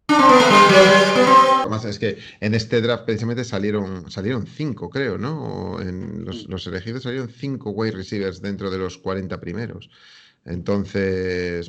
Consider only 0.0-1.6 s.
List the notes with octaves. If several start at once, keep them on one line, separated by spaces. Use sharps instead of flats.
D4
C4
B3
A3
G3
F#3
G3
B3
C4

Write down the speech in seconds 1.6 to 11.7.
Además, es que en este draft precisamente salieron, salieron 5, creo, ¿no? en los, los, elegidos salieron 5 wide receivers dentro de los 40 primeros. Entonces,